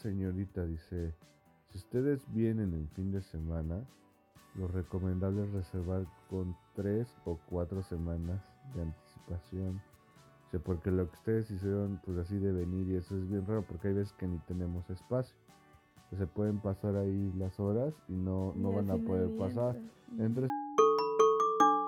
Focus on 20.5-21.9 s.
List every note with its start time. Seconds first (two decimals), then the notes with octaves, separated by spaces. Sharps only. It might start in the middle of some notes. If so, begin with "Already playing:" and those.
Already playing: D4
20.78 A4 C#6
20.99 B5
21.19 A4 C#6
21.40 D6
21.60 D4 D6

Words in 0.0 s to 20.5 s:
señorita, dice, si ustedes vienen en fin de semana, lo recomendable es reservar con tres o cuatro semanas de anticipación. Sea, porque lo que ustedes hicieron, pues así de venir y eso es bien raro, porque hay veces que ni tenemos espacio. O se pueden pasar ahí las horas y no, no Y van a poder pasar. Entre